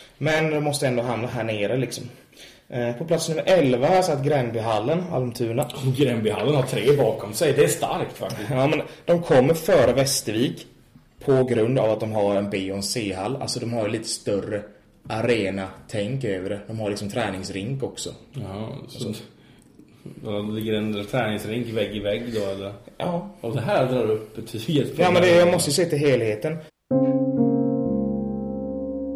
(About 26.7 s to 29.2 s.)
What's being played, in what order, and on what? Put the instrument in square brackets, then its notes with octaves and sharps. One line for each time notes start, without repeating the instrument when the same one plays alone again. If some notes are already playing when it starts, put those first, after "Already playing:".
[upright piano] C#3 C4
C#3 A#3
C#2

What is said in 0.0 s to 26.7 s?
Men de måste ändå hamna här nere liksom. Eh, på plats nummer 11 har jag satt Gränbyhallen, Almtuna. Gränbyhallen har tre bakom sig. Det är starkt faktiskt. Ja, men de kommer före Västervik på grund av att de har en B och en C-hall. Alltså de har lite större arena-tänk över det. De har liksom träningsrink också. Ja, så... Då ligger en träningsrink vägg i vägg då eller? Ja. Och det här drar upp betyget. Ja, men det, jag måste ju se till helheten.